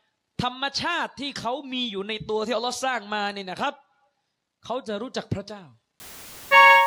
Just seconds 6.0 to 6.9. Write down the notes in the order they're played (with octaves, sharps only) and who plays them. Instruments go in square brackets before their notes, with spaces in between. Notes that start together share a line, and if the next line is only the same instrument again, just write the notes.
[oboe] C#5 [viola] A#5 C#6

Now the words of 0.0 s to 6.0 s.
ธรรมชาติที่เขามีอยู่ในตัวที่อัลลอฮ์สร้างมาเนี่ยนะครับเขาจะรู้จักพระเจ้า